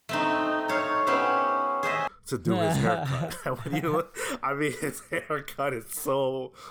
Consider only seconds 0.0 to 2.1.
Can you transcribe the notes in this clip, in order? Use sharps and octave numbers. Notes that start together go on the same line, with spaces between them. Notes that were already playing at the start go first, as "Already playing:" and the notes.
A3 C4 D#4
A4 C#5 F5
B3 C#4 E4 G4 C5
G#4 C5 D#5 E5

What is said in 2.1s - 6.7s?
to do his haircut. when you look, I mean, his haircut is so